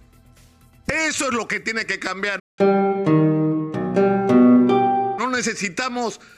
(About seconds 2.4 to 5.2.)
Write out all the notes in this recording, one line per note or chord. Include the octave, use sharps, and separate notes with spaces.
G3
D#3
B1
G3
B2
G4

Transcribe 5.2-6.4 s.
No necesitamos